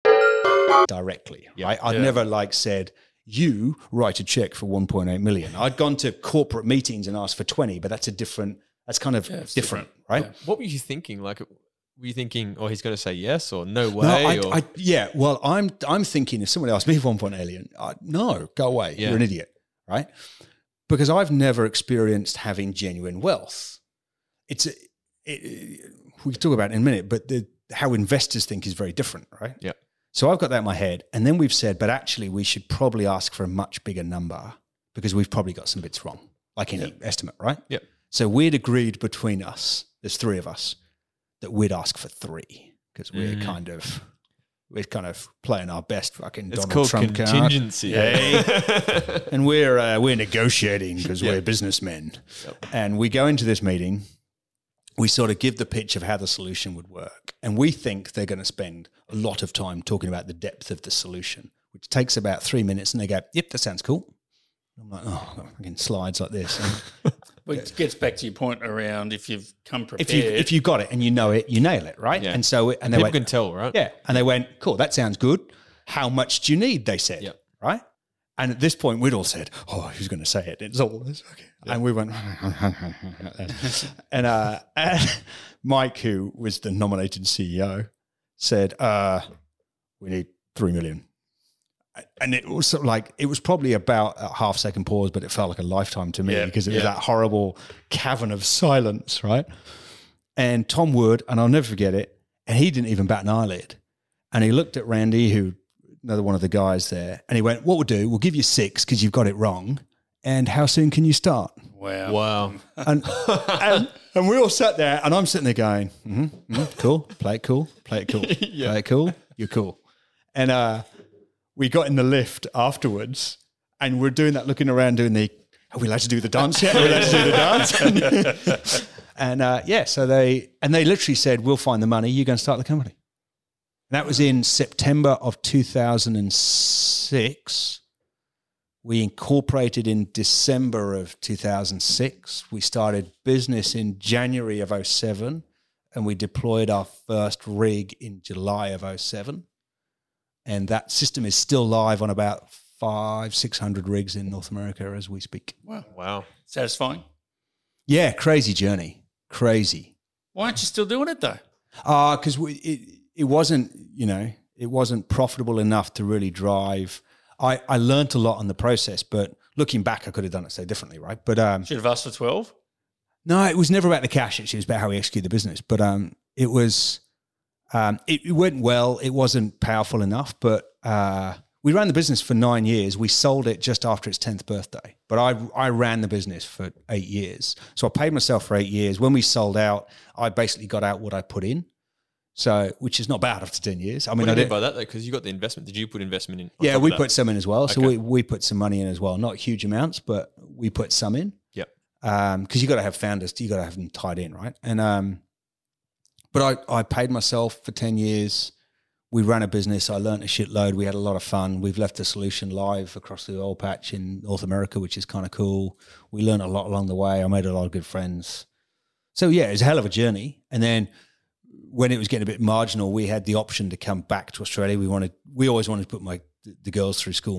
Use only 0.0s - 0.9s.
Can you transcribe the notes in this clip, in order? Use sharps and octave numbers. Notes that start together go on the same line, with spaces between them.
A4 B4 C#5
F6
G4 C#5 D6
F#4 C#5 G#5 C#6 D#6